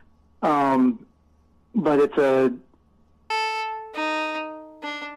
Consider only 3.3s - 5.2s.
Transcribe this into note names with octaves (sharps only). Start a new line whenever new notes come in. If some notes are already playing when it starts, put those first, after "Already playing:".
Already playing: A4
D#4
D4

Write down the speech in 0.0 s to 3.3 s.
Um, but it's a,